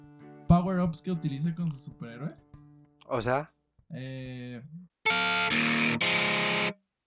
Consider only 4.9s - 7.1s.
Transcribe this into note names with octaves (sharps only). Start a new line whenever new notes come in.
A4 F5
D#2 A#2
F3 G#3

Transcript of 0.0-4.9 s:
power-ups que utiliza con sus superhéroes. O sea, Eh,